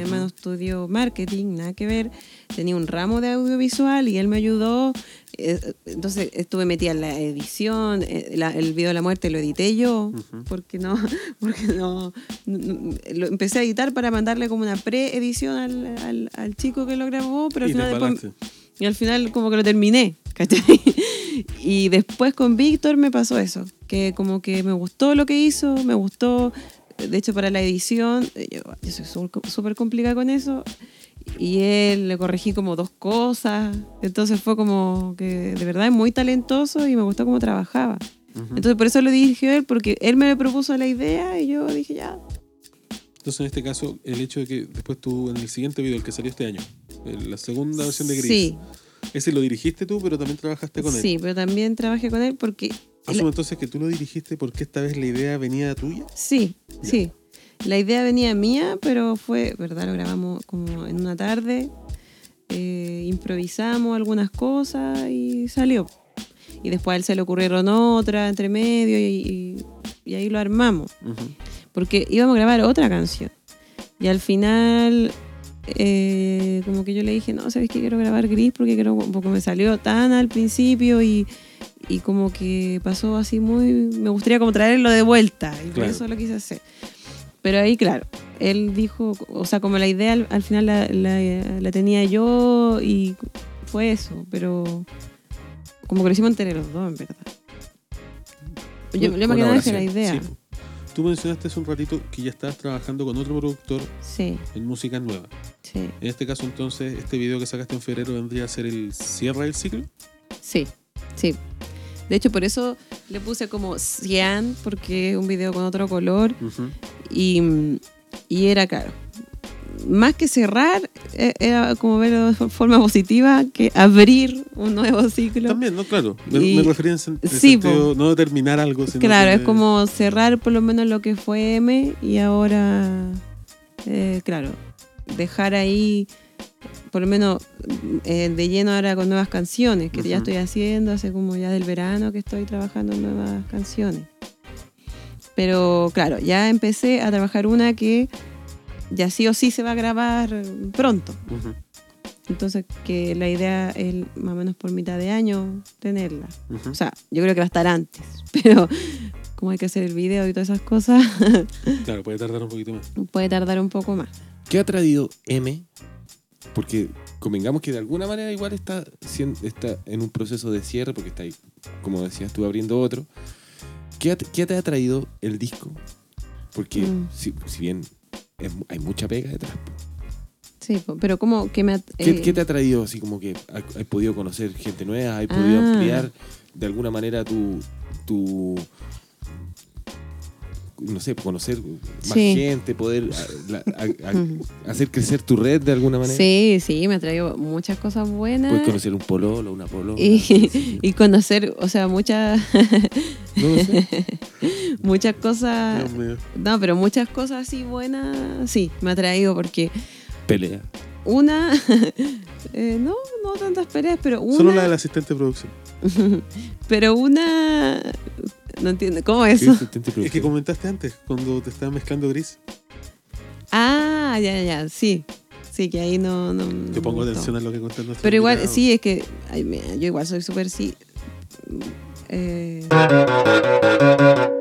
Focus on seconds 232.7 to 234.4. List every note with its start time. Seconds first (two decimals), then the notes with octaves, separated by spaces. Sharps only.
232.71 B2 D#3
232.89 C#3
233.07 B2
233.25 G#2
233.43 B2
233.62 G#2
233.80 C#3
233.98 C#3
234.16 B2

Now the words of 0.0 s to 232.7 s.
hermano estudió marketing, nada que ver, tenía un ramo de audiovisual y él me ayudó, eh, entonces estuve metida en la edición, eh, la- el video de la muerte lo edité yo, Ujú. porque no, porque no, no- lo empecé a editar para mandarle como una pre-edición al, al- al chico que lo grabó, pero al Y final después, y al final como que lo terminé, ¿cachai? Y después con Víctor me pasó eso, que como que me gustó lo que hizo, me gustó de hecho para la edición, eh, yo, yo soy súper- complicada con eso, y él le corregí como dos cosas, entonces fue como que de verdad es muy talentoso y me gustó cómo trabajaba. Entonces por eso lo dirigió él, porque él me propuso la idea y yo dije ya, Entonces, en este caso, el hecho de que después tú, en el siguiente video, el que salió este año, la segunda versión de Gris, sí, ese lo dirigiste tú, pero también trabajaste con él. sí, pero también trabajé con él porque... Asumo entonces que tú lo dirigiste porque esta vez la idea venía tuya. Sí, sí. La idea venía mía, pero fue, ¿verdad? Lo grabamos como en una tarde, eh, improvisamos algunas cosas y salió. Y después a él se le ocurrieron otras entre medio y, y- y ahí lo armamos. Porque íbamos a grabar otra canción. Y al final, eh, como que yo le dije, no, ¿sabes qué? Quiero grabar gris porque, quiero, porque me salió tan al principio y, y como que pasó así muy... Me gustaría como traerlo de vuelta. Y por Claro. eso lo quise hacer. Pero ahí, claro, él dijo, o sea, como la idea al, al final la, la- la tenía yo y fue eso, pero como que lo hicimos entre los dos, en verdad. Yo, yo me quedé dejé la idea. Sí. Tú mencionaste hace un ratito que ya estabas trabajando con otro productor Sí, en música nueva. sí, En este caso, entonces, este video que sacaste en febrero vendría a ser el cierre del ciclo. sí, sí. De hecho, por eso le puse como Cian, porque es un video con otro color. Y, y era, claro, más que cerrar, e- era como verlo de forma positiva que abrir un nuevo ciclo. También, ¿no? Claro. Me, Y- me refería en, sen- en sí, sentido, no terminar algo, sino Claro, que- es como cerrar por lo menos lo que fue M y ahora, eh, claro, dejar ahí, por lo menos eh, de lleno ahora con nuevas canciones, que ya estoy haciendo hace como ya del verano que estoy trabajando en nuevas canciones. Pero claro, ya empecé a trabajar una que ya sí o sí se va a grabar pronto. Entonces, que la idea es más o menos por mitad de año tenerla. O sea, yo creo que va a estar antes, pero como hay que hacer el video y todas esas cosas, Claro, puede tardar un poquito más. puede tardar un poco más. ¿Qué ha traído M? Porque convengamos que de alguna manera igual está, está en un proceso de cierre, porque está ahí, como decías tú, abriendo otro. ¿Qué, te ha traído el disco? Porque Mm. si, si bien es hay mucha pega detrás, Sí, pero como que me... at- ¿qué, eh, qué te ha traído así como que has, has podido conocer gente nueva? ¿Has podido Ah. ampliar de alguna manera tu... tu no sé, conocer más Sí. gente, poder a- la- a- a- Ujú. hacer crecer tu red de alguna manera. Sí, sí, me ha traído muchas cosas buenas. Puedes conocer un pololo, una polola. y, sí. y conocer, o sea, muchas No sé. muchas cosas... No, pero muchas cosas así buenas, sí, me ha traído porque Pelea. una... eh, no, no tantas peleas, pero una... Solo la del asistente de producción. pero una... No entiendo, ¿cómo es eso? Es que comentaste antes, cuando te estaban mezclando gris. Ah, ya, ya, ya, sí. Sí, que ahí no... no Yo no pongo atención a lo que nuestros Pero igual, sí, es que ay, mira, yo igual soy súper, sí, eh,